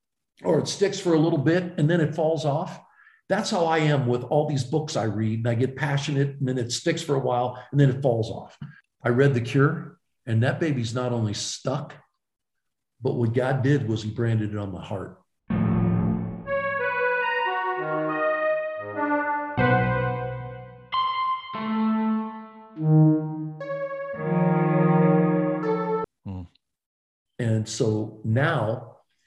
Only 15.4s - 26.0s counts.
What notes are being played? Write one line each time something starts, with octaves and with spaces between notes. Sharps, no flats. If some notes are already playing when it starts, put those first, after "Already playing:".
D#1 A2 F3 A3
C#5
B4
A#5
F#4
D#3
D#5
G#2
D4
B1 B4 C5 F#5
C6
A3
D#3
C#5
D#3 F3
A4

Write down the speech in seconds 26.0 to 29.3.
Mm. And so now